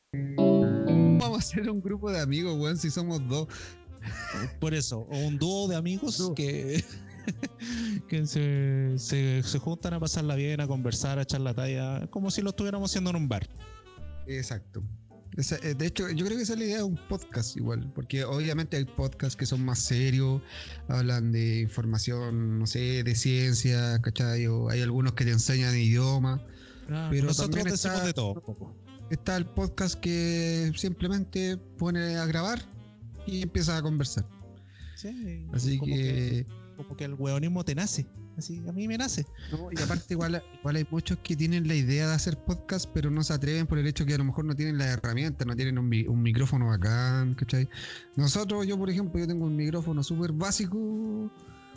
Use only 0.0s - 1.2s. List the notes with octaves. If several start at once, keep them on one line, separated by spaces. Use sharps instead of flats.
C#3
G3 C#4 E4
A2
E3 B3 D4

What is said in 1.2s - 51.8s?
vamos a ser un grupo de amigos, weón, si somos dos? Por eso, o un dúo de amigos Dúo. que, que se, se, se juntan a pasarla bien, a conversar, a echar la talla, como si lo estuviéramos haciendo en un bar. Exacto. Esa- eh, de hecho, yo creo que esa es la idea de un podcast igual, porque obviamente hay podcasts que son más serios, hablan de información, no sé, de ciencia, ¿cachai? O hay algunos que te enseñan idioma. Pero Nosotros decimos está- de todo. Está el podcast que simplemente pone a grabar y empieza a conversar. Sí, Así como que, como que el hueonismo te nace. Así, a mí me nace. no, y aparte igual, igual hay muchos que tienen la idea de hacer podcast, pero no se atreven por el hecho que a lo mejor no tienen las herramientas, no tienen un, un micrófono bacán, ¿cachai? Nosotros, yo por ejemplo, yo tengo un micrófono súper básico